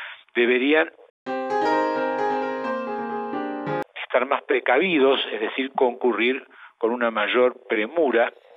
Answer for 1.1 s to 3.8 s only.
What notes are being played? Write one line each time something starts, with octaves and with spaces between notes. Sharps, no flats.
C4 G4
G#4
D#4 A#4
C5
C4 A#4
G#4
C4
A#4
A#3 C5
G#4
A#3
G#4
D4 G4
F3 G#4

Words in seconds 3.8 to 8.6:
estar más precavidos, es decir, concurrir con una mayor premura